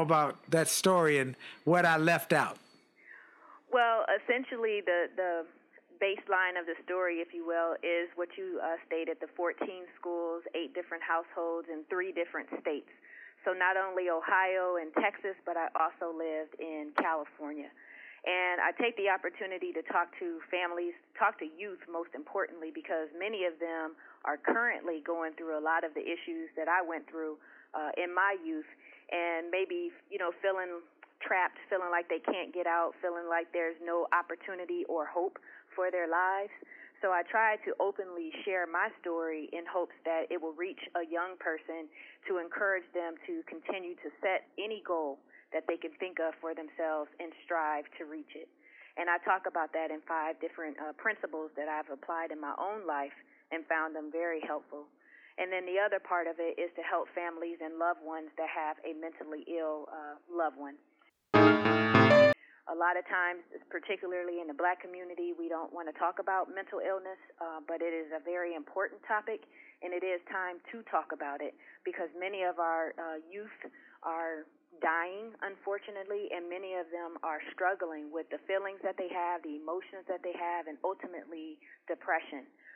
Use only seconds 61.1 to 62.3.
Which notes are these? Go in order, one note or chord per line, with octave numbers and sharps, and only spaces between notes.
A2 D#4 G#4
F6
A2
A2 C3
D5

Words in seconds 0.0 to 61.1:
about that story and what I left out. Well, essentially, the the baseline of the story, if you will, is what you uh, stated: the 14 schools, eight different households, in three different states. So not only Ohio and Texas, but I also lived in California. And I take the opportunity to talk to families, talk to youth most importantly, because many of them are currently going through a lot of the issues that I went through uh, in my youth, and maybe you know feeling trapped, feeling like they can't get out, feeling like there's no opportunity or hope for their lives. So I try to openly share my story in hopes that it will reach a young person to encourage them to continue to set any goal that they can think of for themselves and strive to reach it. And I talk about that in five different uh, principles that I've applied in my own life and found them very helpful. And then the other part of it is to help families and loved ones that have a mentally ill uh, loved one.